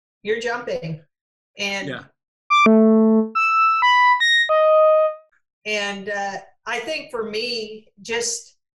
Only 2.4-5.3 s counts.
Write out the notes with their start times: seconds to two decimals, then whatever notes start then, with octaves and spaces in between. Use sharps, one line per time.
2.50 D6
2.66 A3
3.35 E6
3.82 B5
4.20 A#6
4.49 D#5